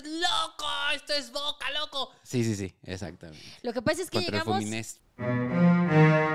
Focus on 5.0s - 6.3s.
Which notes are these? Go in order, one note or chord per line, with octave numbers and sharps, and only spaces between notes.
B2
F3
D#3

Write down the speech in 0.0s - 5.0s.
¡Es loco! ¡Esto es boca, loco! Sí, sí, sí, exactamente. Lo que pasa es que Contra llegamos, Fluminense.